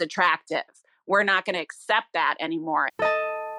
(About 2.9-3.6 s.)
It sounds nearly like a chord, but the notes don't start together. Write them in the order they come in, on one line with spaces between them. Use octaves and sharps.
A4 D#5 A5